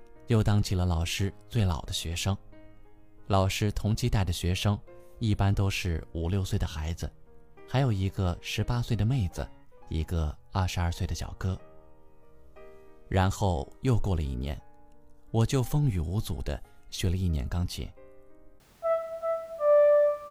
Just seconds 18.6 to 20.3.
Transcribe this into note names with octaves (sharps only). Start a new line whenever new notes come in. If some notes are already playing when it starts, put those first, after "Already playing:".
E5
E5
D5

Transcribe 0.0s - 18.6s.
又当起了老师最老的学生。老师同期带的学生一般都是五六岁的孩子，还有一个十八岁的妹子，一个二十二岁的小哥。然后又过了一年。我就风雨无阻的学了一年钢琴。